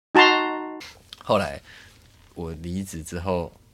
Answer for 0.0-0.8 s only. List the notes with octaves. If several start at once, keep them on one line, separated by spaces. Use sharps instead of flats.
D#4 F#4 A5 A#5 C6